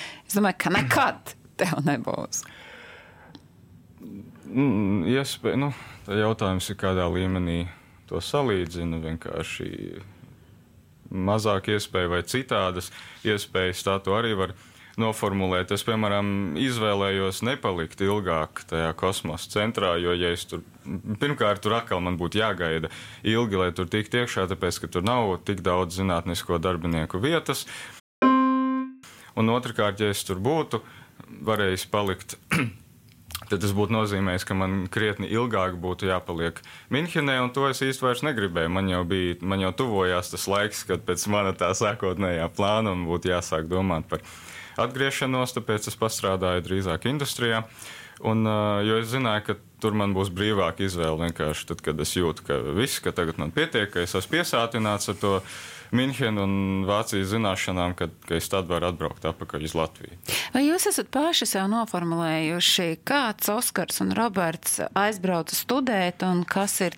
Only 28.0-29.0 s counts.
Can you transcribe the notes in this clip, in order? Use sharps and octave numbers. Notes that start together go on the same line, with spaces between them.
C4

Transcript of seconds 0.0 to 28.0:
Es domāju, ka nekad tev nebūs. Mm, Iespēja, nu, tā jautājums ir, kādā līmenī to salīdzina. Vienkārši mazāk iespēju vai citādas iespējas, tā to arī var noformulēt. Es, piemēram, izvēlējos nepalikt ilgāk tajā kosmosa centrā, jo, ja es tur, pirmkārt, tur atkal man būtu jāgaida ilgi, lai tur tiktu iekšā, tāpēc, ka tur nav tik daudz zinātnisko darbinieku vietas.